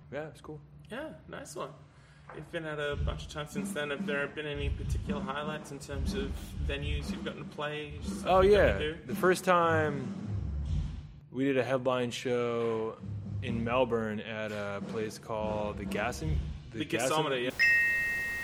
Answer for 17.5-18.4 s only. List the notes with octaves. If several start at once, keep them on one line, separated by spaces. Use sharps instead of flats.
A#6 C7 E7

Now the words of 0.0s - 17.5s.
Yeah. It's cool. Yeah. Nice one. You've been at a bunch of times since then. Have there been any particular highlights in terms of venues you've gotten to play? Oh yeah, the first time we did a headline show in Melbourne at a place called the Gas the, the Gasometer, yeah.